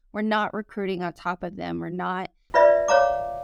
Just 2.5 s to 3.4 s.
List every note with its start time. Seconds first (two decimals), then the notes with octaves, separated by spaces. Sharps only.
2.54 F4 B4 D5 E5
2.88 C#5 F5 A#5 D6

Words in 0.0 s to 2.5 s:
We're not recruiting on top of them. We're not